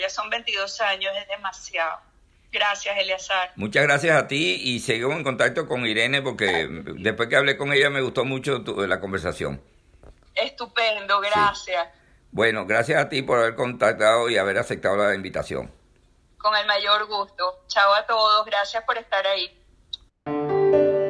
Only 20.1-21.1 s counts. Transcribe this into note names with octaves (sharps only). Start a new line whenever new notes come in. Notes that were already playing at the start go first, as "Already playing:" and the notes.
D3
G4
D4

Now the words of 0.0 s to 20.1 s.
Ya son 22 años, es demasiado. Gracias, Eleazar. Muchas gracias a ti y seguimos en contacto con Irene porque después que hablé con ella me gustó mucho tu- la conversación. Estupendo, gracias. Bueno, gracias a ti por haber contactado y haber aceptado la invitación. Con el mayor gusto. Chao a todos, gracias por estar ahí.